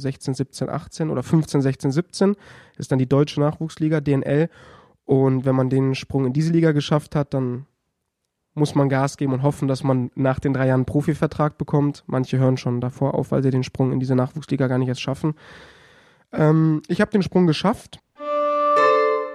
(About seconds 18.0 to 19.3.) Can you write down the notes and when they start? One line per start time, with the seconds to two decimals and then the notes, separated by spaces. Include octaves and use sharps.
18.18 D4 D5
18.76 A4 C5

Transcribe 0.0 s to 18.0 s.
16, 17, 18 oder 15, 16, 17. Das ist dann die deutsche Nachwuchsliga, DNL. Und wenn man den Sprung in diese Liga geschafft hat, dann muss man Gas geben und hoffen, dass man nach den drei Jahren einen Profivertrag bekommt. Manche hören schon davor auf, weil sie den Sprung in diese Nachwuchsliga gar nicht erst schaffen. Ähm, ich habe den Sprung geschafft